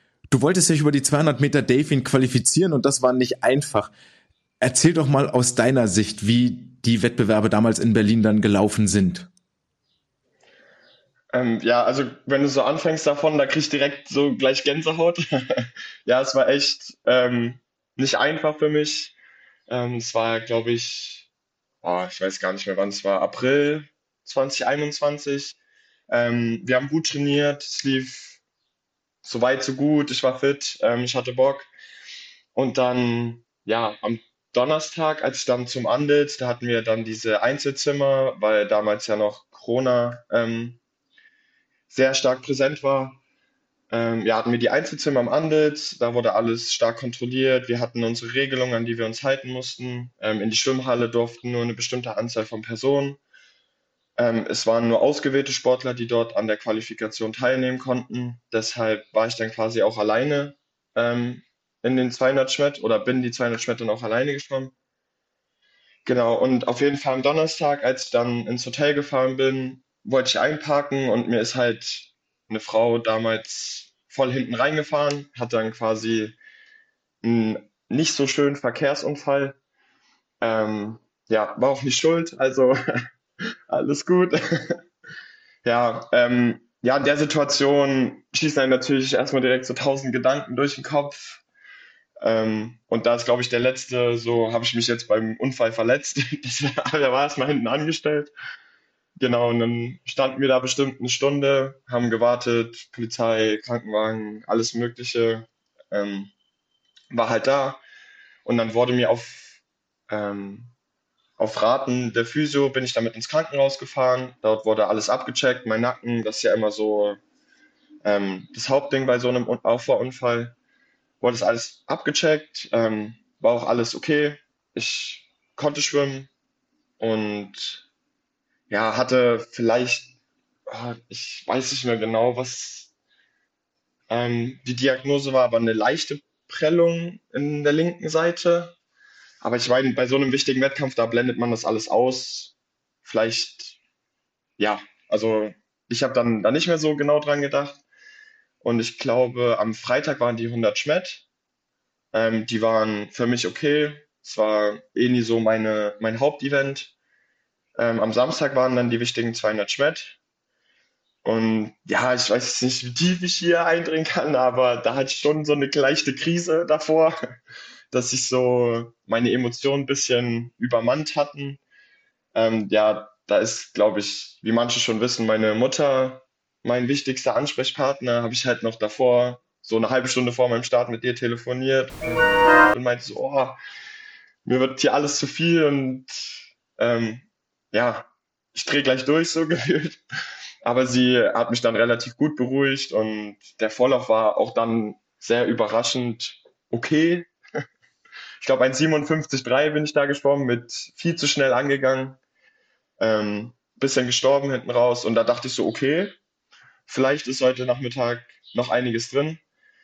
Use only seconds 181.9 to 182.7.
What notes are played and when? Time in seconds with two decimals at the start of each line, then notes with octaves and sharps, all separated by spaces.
182.01 A#2 E3 D#5 C#7 D7
182.15 G2 B4 A#5 C#6 F#6
182.45 D#4 F4 C5 D5 D#5 B5
182.58 F#5 D6